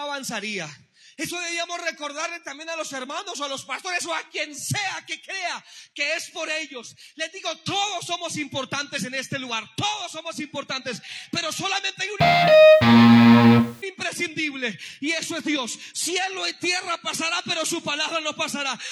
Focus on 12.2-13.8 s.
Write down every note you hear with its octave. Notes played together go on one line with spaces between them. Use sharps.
D#3 F5
D#5
A#2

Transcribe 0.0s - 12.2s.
avanzaría. Eso debíamos recordarle también a los hermanos o a los pastores o a quien sea que crea que es por ellos. Les digo, todos somos importantes en este lugar, todos somos importantes, pero solamente hay un